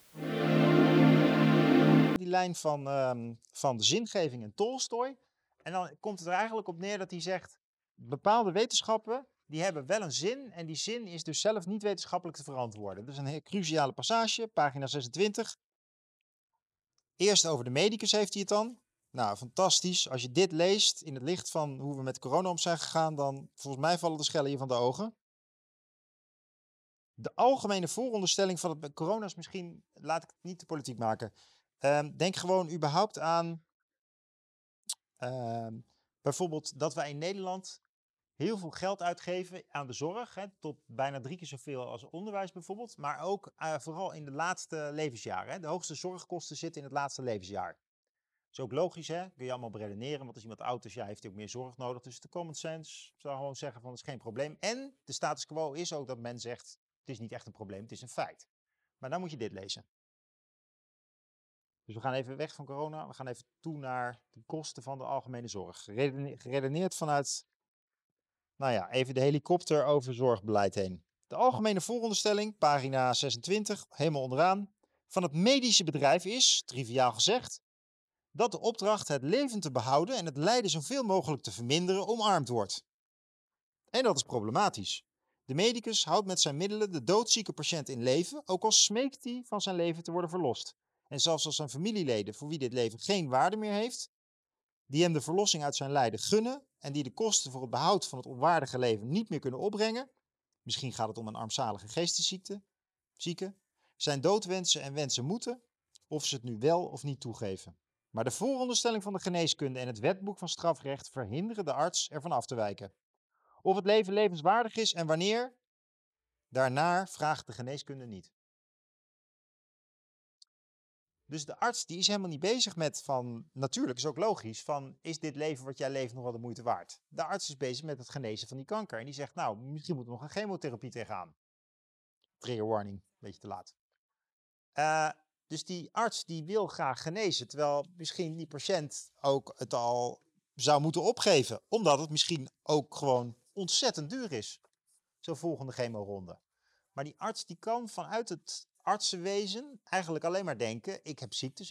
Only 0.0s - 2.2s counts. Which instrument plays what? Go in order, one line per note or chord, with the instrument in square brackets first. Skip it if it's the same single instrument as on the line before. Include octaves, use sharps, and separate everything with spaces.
[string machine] D#3 A3 C4 D4 F4